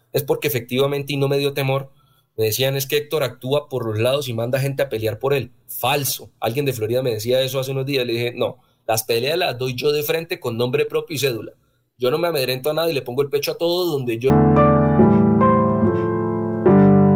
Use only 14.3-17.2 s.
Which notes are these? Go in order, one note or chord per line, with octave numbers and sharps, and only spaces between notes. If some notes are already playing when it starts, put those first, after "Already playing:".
Already playing: E2 D3 A3
D5 D6
A2 E3 G3
C5 C6
A2 F3 A3
G2 D3 G3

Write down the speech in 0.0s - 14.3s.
es porque efectivamente, y no me dio temor, me decían es que Héctor actúa por los lados y manda gente a pelear por él. Falso. Alguien de Florida me decía eso hace unos días. Le dije, no, las peleas las doy yo de frente con nombre propio y cédula. Yo no me amedrento a nada y le pongo el pecho a todo donde yo